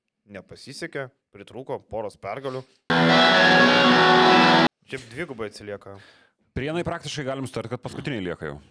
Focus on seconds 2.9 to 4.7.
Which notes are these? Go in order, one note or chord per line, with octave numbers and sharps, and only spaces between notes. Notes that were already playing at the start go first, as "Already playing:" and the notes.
Already playing: E2
F#3 E5
E2 C#5
B2 C#5
E2 F#4
F#3
E4
E2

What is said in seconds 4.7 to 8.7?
šiaip dvigubai atsilieka. Prienai praktiškai galim sutarti, kad paskutiniai lieka jau.